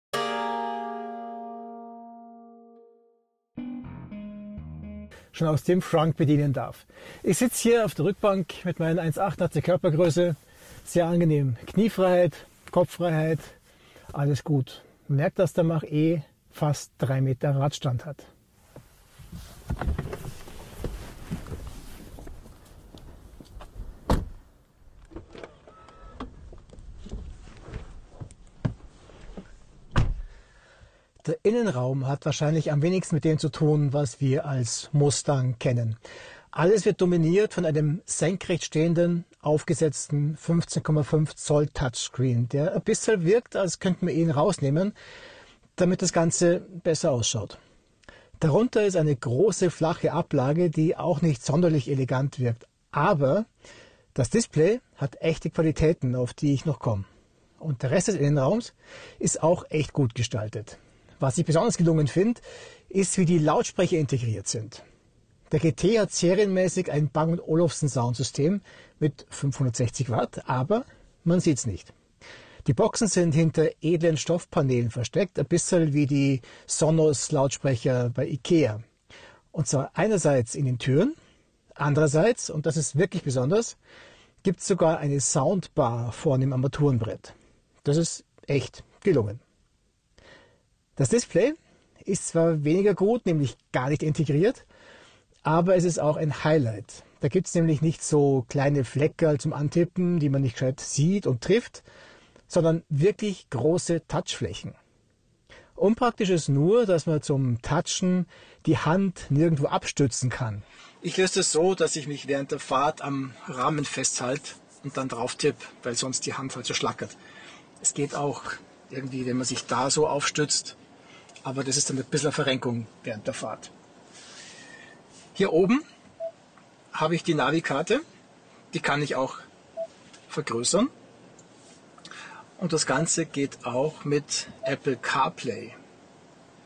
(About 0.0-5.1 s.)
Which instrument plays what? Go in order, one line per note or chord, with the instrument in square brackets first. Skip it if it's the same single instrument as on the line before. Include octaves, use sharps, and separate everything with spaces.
[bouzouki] A#3 G4 G#4 D5
[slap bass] B3 D4
F1 E2
G#3
D#2
G#3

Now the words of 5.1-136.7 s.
schon aus dem Frunk bedienen darf. Ich sitze hier auf der Rückbank mit meinen 1,88 Körpergröße, sehr angenehm. Kniefreiheit, Kopffreiheit, alles gut. Merkt, dass der Mach E fast drei Meter Radstand hat. Der Innenraum hat wahrscheinlich am wenigsten mit dem zu tun, was wir als Mustang kennen. Alles wird dominiert von einem senkrecht stehenden, aufgesetzten 15,5 Zoll Touchscreen, der ein bisschen wirkt, als könnten wir ihn rausnehmen, damit das Ganze besser ausschaut. Darunter ist eine große flache Ablage, die auch nicht sonderlich elegant wirkt. Aber das Display hat echte Qualitäten, auf die ich noch komme. Und der Rest des Innenraums ist auch echt gut gestaltet. Was ich besonders gelungen finde, ist, wie die Lautsprecher integriert sind. Der GT hat serienmäßig ein Bang Olufsen Soundsystem mit 560 Watt, aber man sieht's nicht. Die Boxen sind hinter edlen Stoffpanelen versteckt, ein bisschen wie die Sonos Lautsprecher bei Ikea. Und zwar einerseits in den Türen, andererseits, und das ist wirklich besonders, gibt's sogar eine Soundbar vorne im Armaturenbrett. Das ist echt gelungen. Das Display ist zwar weniger gut, nämlich gar nicht integriert, aber es ist auch ein Highlight. Da gibt's nämlich nicht so kleine Fleckerl zum Antippen, die man nicht gescheit sieht und trifft, sondern wirklich große Touchflächen. Unpraktisch ist nur, dass man zum Touchen die Hand nirgendwo abstützen kann. Ich löse es so, dass ich mich während der Fahrt am Rahmen festhalte und dann drauf tippe, weil sonst die Hand halt so schlackert. Es geht auch irgendwie, wenn man sich da so aufstützt, aber das ist dann ein bisschen eine Verrenkung während der Fahrt. Hier oben habe ich die Navikarte, die kann ich auch vergrößern. Und das Ganze geht auch mit Apple CarPlay.